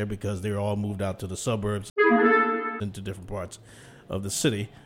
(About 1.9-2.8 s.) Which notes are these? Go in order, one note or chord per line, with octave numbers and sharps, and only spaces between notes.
G#4
E4
A#3
D4
A4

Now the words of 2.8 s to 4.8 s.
into different parts of the city.